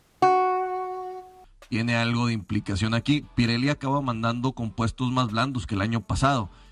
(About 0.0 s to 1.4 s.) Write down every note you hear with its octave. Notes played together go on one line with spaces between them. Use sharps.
F#4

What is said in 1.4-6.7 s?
tiene algo de implicación aquí. Pirelli acaba mandando compuestos más blandos que el año pasado.